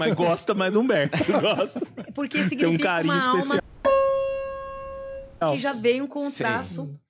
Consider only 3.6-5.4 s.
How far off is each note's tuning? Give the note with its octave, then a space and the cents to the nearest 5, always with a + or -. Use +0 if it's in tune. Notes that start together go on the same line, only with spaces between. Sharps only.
C#5 -40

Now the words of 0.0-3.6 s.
mas gosta mais do Humberto. Gosta. Porque significa tem um carinho uma especial.